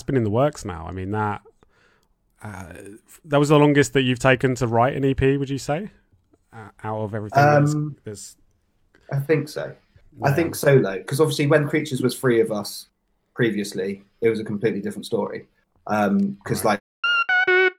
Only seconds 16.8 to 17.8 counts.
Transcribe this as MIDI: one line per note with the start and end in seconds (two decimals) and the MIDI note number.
17.04 17.22 89
17.29 17.44 78
17.48 17.68 66